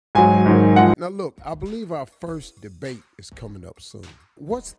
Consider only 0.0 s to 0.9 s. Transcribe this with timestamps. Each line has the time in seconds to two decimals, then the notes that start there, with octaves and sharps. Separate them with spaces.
0.15 G#2 F#3 G#5
0.46 G#2 D#3 F#3
0.76 F3 G#3 F#5